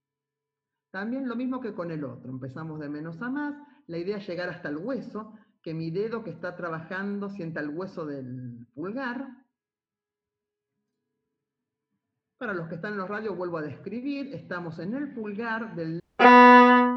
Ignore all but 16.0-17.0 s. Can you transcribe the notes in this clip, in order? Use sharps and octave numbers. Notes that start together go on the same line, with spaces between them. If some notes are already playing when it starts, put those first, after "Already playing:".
B3